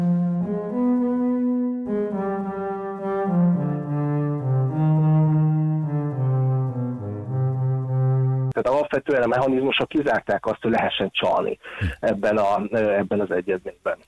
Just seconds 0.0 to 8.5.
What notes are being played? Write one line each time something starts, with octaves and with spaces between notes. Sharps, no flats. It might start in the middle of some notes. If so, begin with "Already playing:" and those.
Already playing: F3
G#3
B3
B3
G#3
G3
G3
G3
F3
D3
D3
C3
D#3
D#3
D#3
D3
C3
B2
G#2
C3
C3
C3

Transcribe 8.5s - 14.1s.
Tehát alapvetően a mechanizmusok kizárták azt, hogy lehessen csalni ebben, a, ö, ebben az egyezményben.